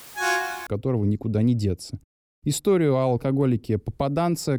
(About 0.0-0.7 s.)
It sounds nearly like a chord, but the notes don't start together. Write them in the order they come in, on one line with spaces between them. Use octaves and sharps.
G#5 F#4 F4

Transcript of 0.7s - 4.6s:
которого никуда не деться. Историю о алкоголике-попаданце,